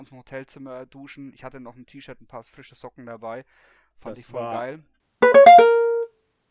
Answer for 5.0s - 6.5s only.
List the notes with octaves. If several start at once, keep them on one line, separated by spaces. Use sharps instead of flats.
B4
C#5
F5
A#4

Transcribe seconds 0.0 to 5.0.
uns im Hotelzimmer duschen. Ich hatte noch ein T-Shirt, ein paar frische Socken dabei. Fand Das ich voll war- geil.